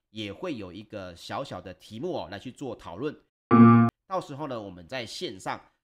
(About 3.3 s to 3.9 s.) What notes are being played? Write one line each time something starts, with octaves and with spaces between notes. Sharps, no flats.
A#2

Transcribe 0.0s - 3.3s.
也会有一个小小的题目哦，来去做讨论。